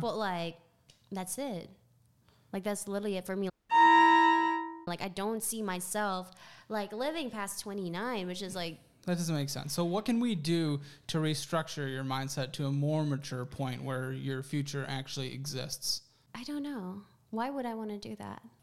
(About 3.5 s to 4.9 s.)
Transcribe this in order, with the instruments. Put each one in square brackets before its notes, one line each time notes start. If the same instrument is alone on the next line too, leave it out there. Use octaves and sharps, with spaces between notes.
[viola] E4 A#5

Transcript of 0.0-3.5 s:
but like that's it. Like that's literally it for me.